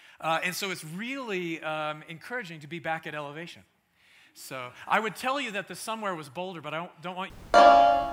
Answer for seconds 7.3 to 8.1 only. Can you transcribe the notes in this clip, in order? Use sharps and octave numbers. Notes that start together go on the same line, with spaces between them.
C#4 E4 D5 F5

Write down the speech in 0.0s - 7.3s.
Uh, and so it's really um, encouraging to be back at elevation. So I would tell you that the somewhere was Boulder, but I don't, don't want